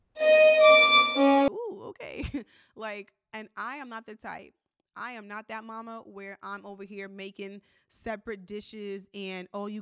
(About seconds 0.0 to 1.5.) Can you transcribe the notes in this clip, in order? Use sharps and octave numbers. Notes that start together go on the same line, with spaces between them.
D#5
D6
C#4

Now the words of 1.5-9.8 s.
ooh, okay. like and I am not the type. I am not that mama where I'm over here making separate dishes and oh you